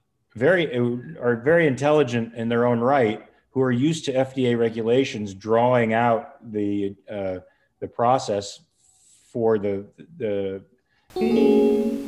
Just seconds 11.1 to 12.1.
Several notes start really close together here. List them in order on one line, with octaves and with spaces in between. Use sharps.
F#4 A3 A#3 G#4 C#4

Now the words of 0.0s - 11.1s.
very are very intelligent in their own right, who are used to FDA regulations drawing out the uh, the process for the the